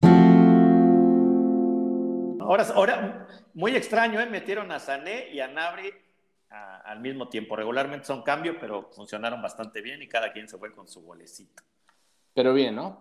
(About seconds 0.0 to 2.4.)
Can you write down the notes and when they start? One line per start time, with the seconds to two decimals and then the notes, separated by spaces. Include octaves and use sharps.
0.03 F3 A3 C4 F4 F#4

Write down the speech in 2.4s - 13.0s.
Ahora, ahora muy extraño, ¿eh? Metieron a Sané y a Nabri al mismo tiempo. Regularmente son cambios, pero funcionaron bastante bien y cada quien se fue con su golecito. Pero bien, ¿no?